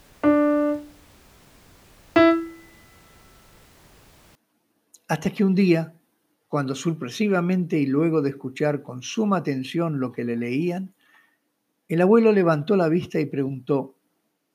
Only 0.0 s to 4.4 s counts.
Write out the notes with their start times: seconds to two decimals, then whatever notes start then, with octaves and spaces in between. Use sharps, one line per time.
0.24 D4
2.16 E4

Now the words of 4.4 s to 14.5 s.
Hasta que un día, cuando sorpresivamente y luego de escuchar con suma atención lo que le leían, el abuelo levantó la vista y preguntó,